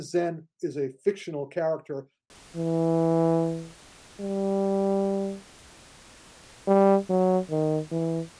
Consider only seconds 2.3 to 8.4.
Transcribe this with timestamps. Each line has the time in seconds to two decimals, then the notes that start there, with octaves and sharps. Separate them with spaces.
2.56 E3
4.20 G3
6.67 G3
7.09 F#3
7.50 D#3
7.92 E3